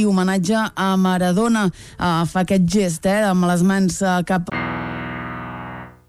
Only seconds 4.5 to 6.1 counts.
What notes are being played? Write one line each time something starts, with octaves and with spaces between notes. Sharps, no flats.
B1 E2 C7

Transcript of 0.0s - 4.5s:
homenatge a Maradona uh, fa aquest gest eh, amb les mans uh, cap